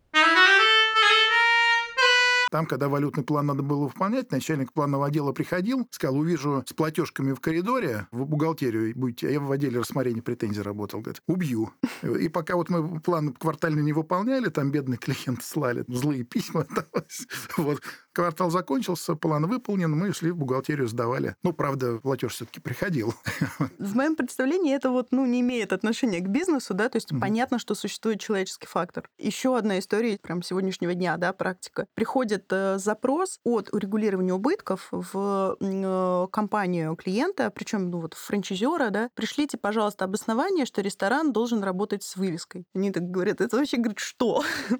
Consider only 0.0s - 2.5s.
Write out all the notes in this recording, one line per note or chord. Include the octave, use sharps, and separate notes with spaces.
D#4
E4
F#4
G4
A4
A4
G#4
A4
A#4
C5
B4